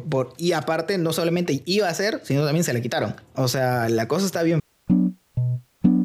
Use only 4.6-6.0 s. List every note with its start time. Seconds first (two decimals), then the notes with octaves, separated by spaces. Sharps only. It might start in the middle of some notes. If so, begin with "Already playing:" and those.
4.90 F#3 B3 D4
5.37 B2
5.84 F#3 B3 D4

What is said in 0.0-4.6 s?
por, y aparte no solamente iba a ser, sino también se le quitaron. O sea, la cosa está bien